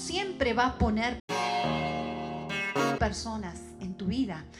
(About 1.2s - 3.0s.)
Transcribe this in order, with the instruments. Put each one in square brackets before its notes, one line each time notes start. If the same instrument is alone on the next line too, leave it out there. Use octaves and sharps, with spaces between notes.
[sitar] A#2 F#3 G#4
[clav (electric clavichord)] D#2
[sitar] G3
[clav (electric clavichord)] C#3 A#3 [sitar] B3 D#4 F#4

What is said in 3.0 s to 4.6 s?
personas en tu vida.